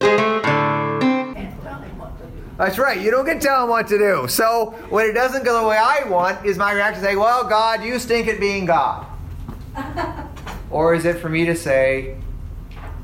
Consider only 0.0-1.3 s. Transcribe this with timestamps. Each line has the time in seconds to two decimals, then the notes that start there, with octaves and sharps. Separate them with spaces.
0.01 G#3 G#4 C5
0.18 A3
0.44 A2 D3
1.01 C4